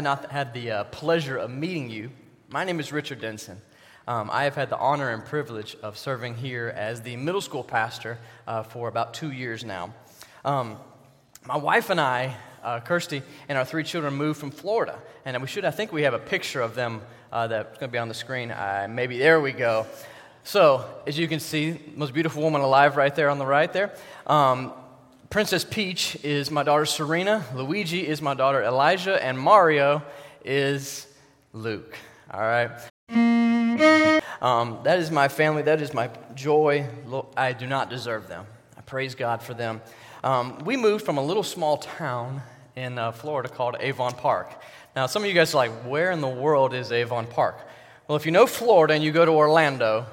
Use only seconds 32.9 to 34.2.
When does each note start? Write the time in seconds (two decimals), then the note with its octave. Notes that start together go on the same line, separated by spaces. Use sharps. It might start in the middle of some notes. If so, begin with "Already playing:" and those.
33.10 A#3
33.79 D#4 D#5